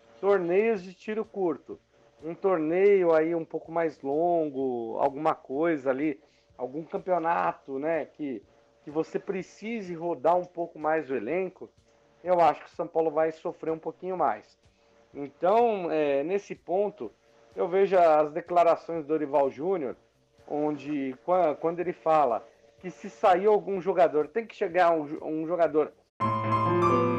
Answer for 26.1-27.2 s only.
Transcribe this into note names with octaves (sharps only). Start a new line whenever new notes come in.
A2 C6
A2
C6
F3
D6
B3